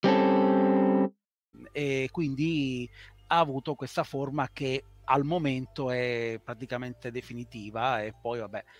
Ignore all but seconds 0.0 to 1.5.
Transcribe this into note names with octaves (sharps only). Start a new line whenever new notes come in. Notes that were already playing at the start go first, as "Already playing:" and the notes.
G3 C4 C#4 A4